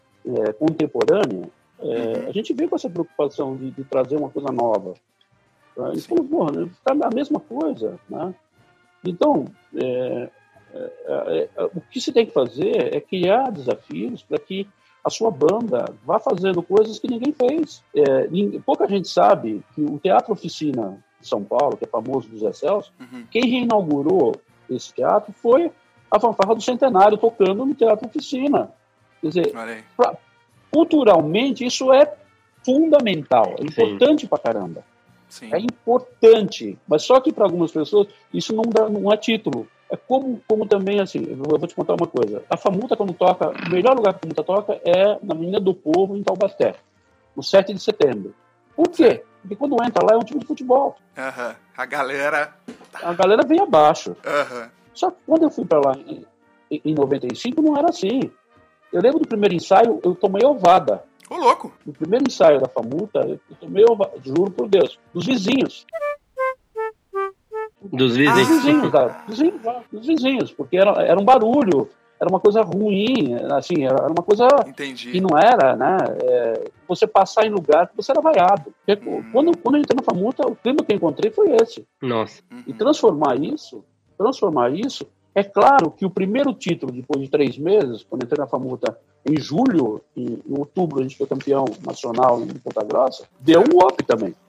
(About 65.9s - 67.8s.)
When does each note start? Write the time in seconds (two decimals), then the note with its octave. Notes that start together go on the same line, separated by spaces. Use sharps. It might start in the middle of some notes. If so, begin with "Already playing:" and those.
65.93 E5
66.00 D5
66.37 C5
66.76 A4
67.13 G4
67.52 A4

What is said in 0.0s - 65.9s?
é, contemporânea, é, a gente veio com essa preocupação de, de trazer uma coisa nova. Né? E falou, porra, tá a mesma coisa, né? Então, é, é, é, o que se tem que fazer é criar desafios para que a sua banda vá fazendo coisas que ninguém fez. É, pouca gente sabe que o Teatro Oficina de São Paulo, que é famoso dos Zé Celso, uhum. quem reinaugurou esse teatro foi a fanfarra do Centenário tocando no Teatro Oficina. Quer dizer, pra, culturalmente isso é fundamental, é importante Sim. pra caramba. Sim. É importante, mas só que para algumas pessoas isso não, dá, não é título. É como, como também, assim, eu vou te contar uma coisa. A Famuta, quando toca, o melhor lugar que a Famuta toca é na Avenida do Povo, em Taubaté, no 7 de setembro. Por quê? Porque quando entra lá é um time de futebol. Uhum. A galera. A galera vem abaixo. Uhum. Só que quando eu fui para lá em, em 95, não era assim. Eu lembro do primeiro ensaio, eu tomei ovada. Ô, louco! No primeiro ensaio da Famuta, eu tomei, juro por Deus, dos vizinhos.